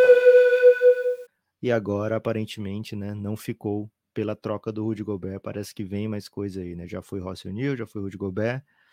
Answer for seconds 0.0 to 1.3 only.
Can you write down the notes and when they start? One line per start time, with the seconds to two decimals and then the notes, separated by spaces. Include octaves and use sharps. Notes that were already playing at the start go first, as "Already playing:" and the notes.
Already playing: B4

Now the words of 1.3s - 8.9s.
e agora aparentemente, né, não ficou pela troca do Rudy Gobert. Parece que vem mais coisa aí, né? Já foi Rossi O'Neal, já foi Rudy Gobert.